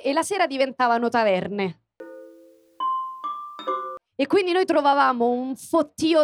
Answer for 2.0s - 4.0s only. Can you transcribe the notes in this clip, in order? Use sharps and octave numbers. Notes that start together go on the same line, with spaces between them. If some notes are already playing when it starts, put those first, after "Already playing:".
Already playing: E4 A4 C5
C6
D6
E6
F#4 C5 D6